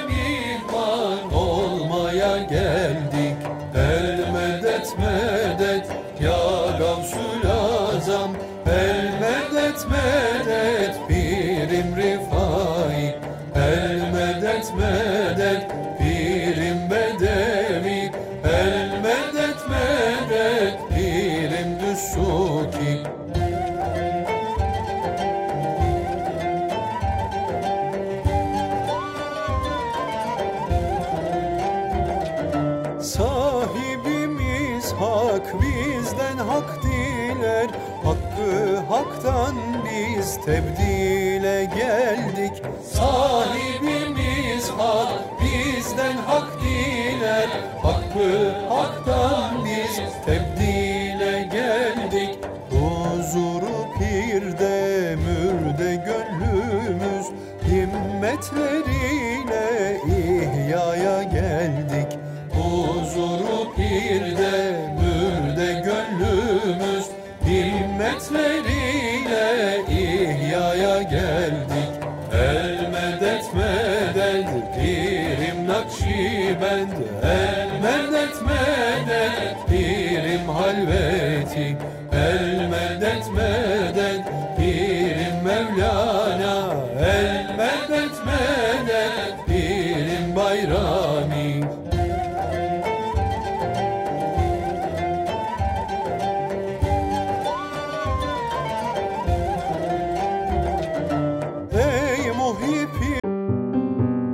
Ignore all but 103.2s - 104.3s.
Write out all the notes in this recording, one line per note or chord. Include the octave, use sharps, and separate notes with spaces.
G3
B2
C4
B2